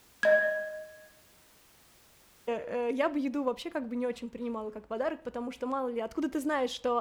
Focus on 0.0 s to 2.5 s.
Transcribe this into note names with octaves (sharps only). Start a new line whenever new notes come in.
D#5 G#6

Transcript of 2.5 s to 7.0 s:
э, я бы еду вообще как бы не очень принимала как подарок, потому что, мало ли, откуда ты знаешь, что